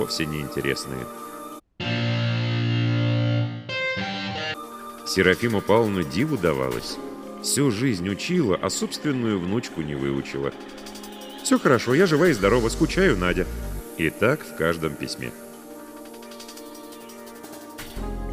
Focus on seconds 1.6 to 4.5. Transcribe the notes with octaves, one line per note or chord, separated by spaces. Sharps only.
A#2 F3
C5
G2 G5
A#4 D#5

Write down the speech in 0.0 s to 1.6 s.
вовсе неинтересные.